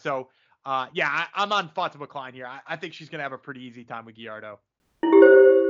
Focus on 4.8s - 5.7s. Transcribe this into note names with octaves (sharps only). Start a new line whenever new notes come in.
E4
G4
C5